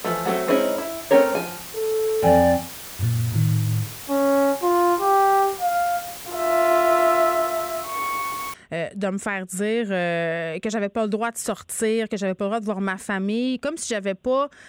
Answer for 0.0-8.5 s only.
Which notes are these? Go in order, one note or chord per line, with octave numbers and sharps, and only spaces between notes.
E3 F3 A3
F#3 A3 C4
G#3 C4 C#4 D#4 E4
E4
A3 C4 C#4 A#4 C#5
F3 G#5
A4
F2 D5 G5 G#5
F#2 A#2
A2 D#3
C#4
F4
G4
F5
F4 E5
C#6